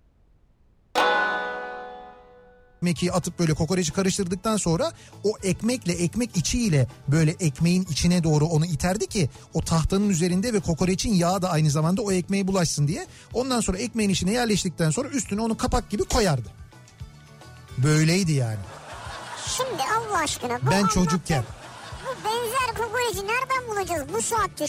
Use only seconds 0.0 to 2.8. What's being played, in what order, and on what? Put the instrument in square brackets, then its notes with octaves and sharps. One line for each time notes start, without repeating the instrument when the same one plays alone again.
[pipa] F#3 G#3 B3